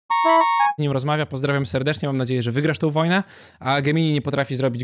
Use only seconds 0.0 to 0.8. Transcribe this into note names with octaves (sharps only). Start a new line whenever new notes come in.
A#5 C#6
E4 B5
A#5 C#6
G#5